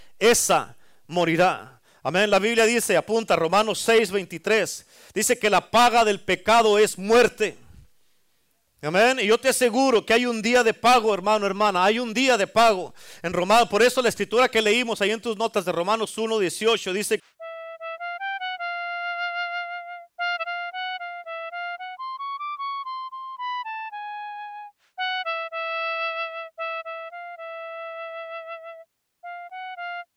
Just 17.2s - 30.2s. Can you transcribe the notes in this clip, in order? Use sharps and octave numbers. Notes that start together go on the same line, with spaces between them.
E5
E5
F5
G5
F#5
F5
F5
E5
F5
F#5
F5
E5
F5
F#5
C6
C#6
D6
C#6
C6
C6
B5
A5
G#5
F#5
E5
E5
E5
E5
F5
E5
F5
F#5
F5